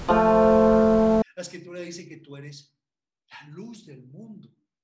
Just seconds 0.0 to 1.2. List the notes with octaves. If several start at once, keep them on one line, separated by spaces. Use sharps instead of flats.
F3 A3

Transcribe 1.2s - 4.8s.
La escritura dice que tú eres la luz del mundo,